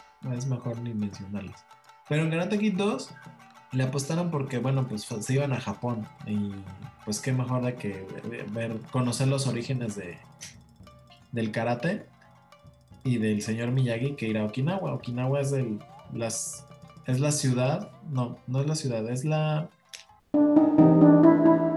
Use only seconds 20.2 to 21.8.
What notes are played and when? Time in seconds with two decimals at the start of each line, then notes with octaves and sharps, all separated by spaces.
20.34 D4
20.56 D#4
20.78 E3 G3 C4 D#4
21.01 D4
21.23 E4
21.46 E4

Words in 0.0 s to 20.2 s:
es mejor ni mencionarlas. Pero en Karate Kid 2 le apostaron porque, bueno, pues se iban a Japón y pues qué mejor de que ver, conocer los orígenes de, del karate y del señor Miyagi que ir a Okinawa. Okinawa es, el, las, es la ciudad, no, no es la ciudad, es la,